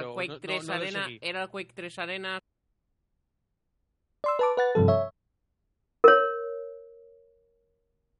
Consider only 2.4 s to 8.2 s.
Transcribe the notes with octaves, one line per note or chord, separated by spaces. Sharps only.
D5 C6 E6
B4 A5 D6
B4 F#5 A6
G2 C3 F3 A4
C#5 E5
A#4 C#5